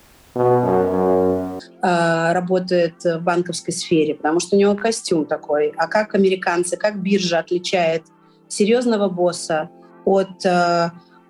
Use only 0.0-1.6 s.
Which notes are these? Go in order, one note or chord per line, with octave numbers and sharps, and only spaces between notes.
B2
F#2
F#2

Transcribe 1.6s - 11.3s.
э, работает в банковской сфере, потому что у него костюм такой. А как американцы, как биржа отличает серьезного босса, от э,